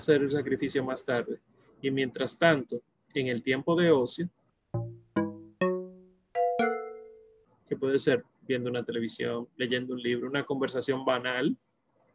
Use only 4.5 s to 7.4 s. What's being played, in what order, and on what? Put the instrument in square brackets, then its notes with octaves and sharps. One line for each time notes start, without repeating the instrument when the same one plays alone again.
[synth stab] A#1
G#2 E3
F#3
[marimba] B4 F5
[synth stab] A#3 F#5 C7 [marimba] A4 E6